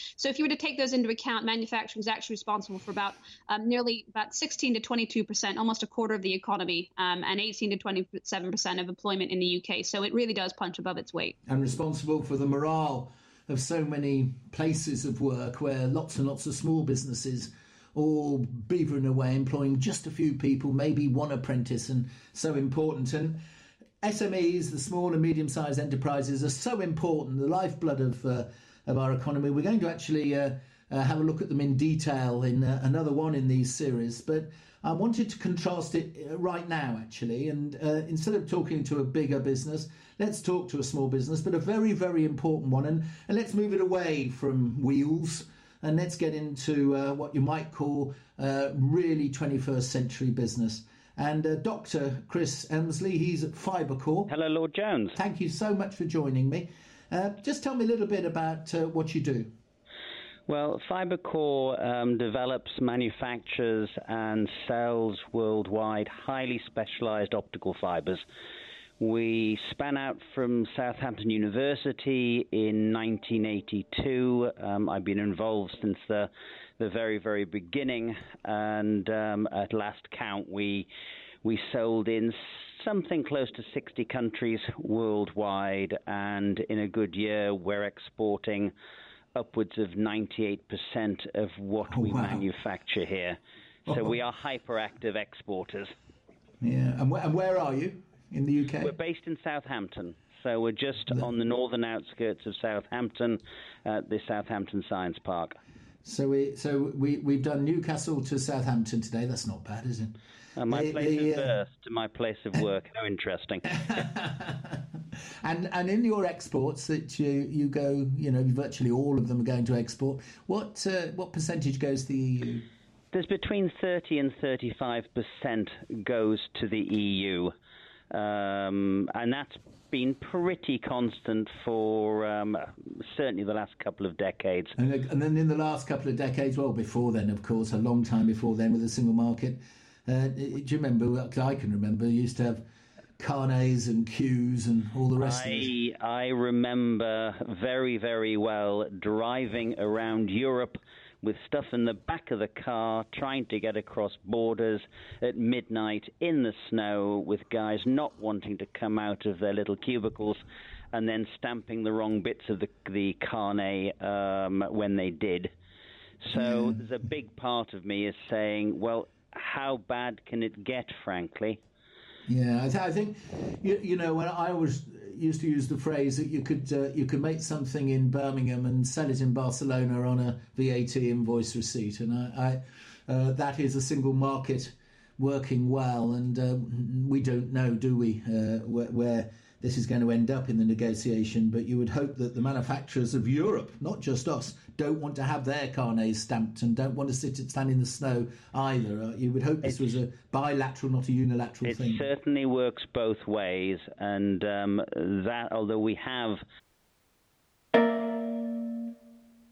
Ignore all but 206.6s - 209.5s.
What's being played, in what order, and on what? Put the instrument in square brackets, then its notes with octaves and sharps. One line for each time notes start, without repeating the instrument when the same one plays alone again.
[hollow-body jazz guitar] A#3 A#4 D5 E5